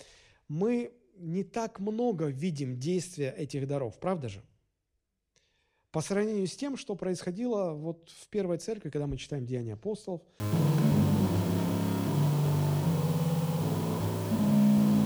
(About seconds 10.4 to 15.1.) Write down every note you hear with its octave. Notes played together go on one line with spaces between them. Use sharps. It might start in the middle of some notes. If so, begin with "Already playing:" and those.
Already playing: G#2
D3 E3
A3
G2 G#3
G3
F#3
G#2 F3
G#2
D3
G2
D3 E3
G2
G#2
G#2
A3
D3 G#3
F#2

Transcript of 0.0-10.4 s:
Мы не так много видим действия этих даров, правда же? По сравнению с тем, что происходило вот в первой церкви, когда мы читаем Деяния апостолов,